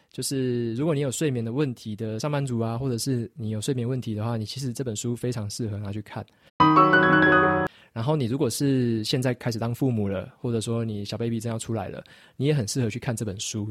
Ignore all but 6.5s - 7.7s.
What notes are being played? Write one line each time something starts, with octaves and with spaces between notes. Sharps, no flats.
D#3 B5 D#6
F#3 C#6 E6
F#3 F#6
G#6
D#3 F#6
F#3 G#6
D#6 F#6
F#3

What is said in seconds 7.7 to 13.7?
然后你如果是现在开始当父母了，或者说你小 baby 正要出来了，你也很适合去看这本书。